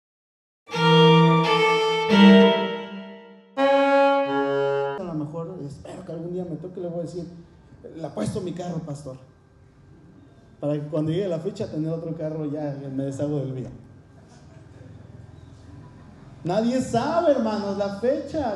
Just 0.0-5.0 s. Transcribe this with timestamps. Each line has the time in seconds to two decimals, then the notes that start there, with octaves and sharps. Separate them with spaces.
0.71 E3 A#4 D6
1.44 A4
2.09 G3 E4 A#4
3.58 C#4
4.28 C#3